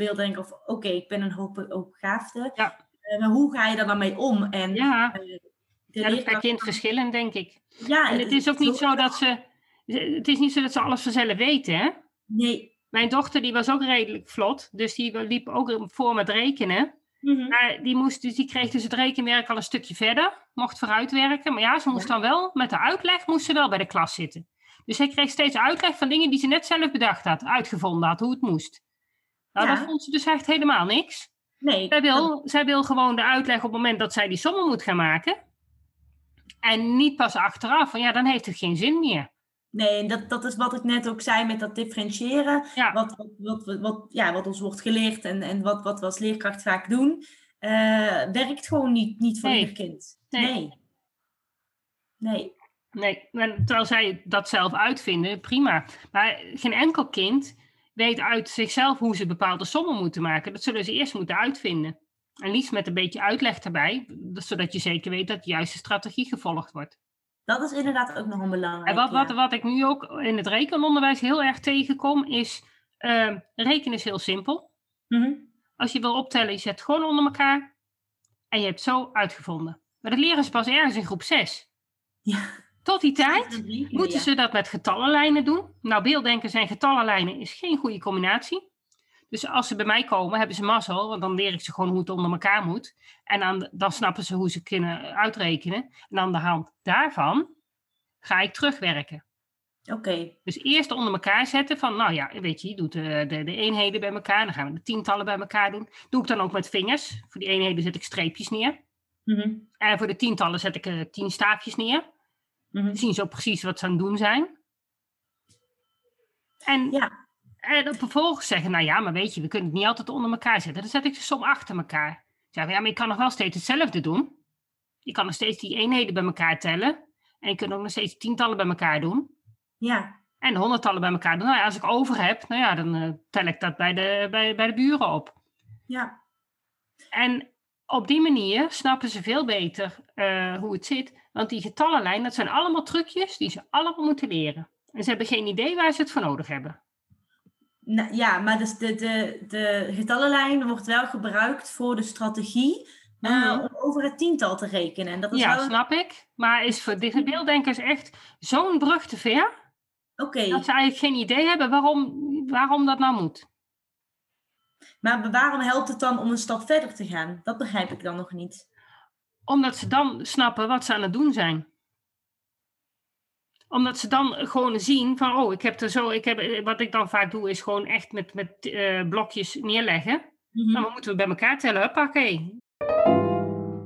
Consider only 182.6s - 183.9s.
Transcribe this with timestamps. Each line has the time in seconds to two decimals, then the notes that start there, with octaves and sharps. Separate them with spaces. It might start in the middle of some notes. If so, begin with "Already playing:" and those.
182.81 D5
182.89 D#5
182.98 E5
183.06 G#2 E3 G3 F4 F5